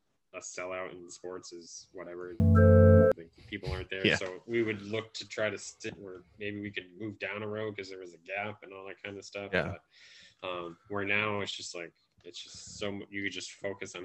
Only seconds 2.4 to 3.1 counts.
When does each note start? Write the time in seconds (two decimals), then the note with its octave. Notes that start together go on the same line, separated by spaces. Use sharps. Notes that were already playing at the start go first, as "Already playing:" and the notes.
Already playing: F#2 E3 A3
2.56 A4 C5